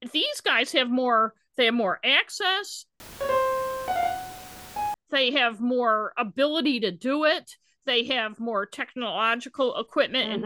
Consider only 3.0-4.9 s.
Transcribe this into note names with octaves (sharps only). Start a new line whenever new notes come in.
C#5
C5
F#5
F5
F#5
G#5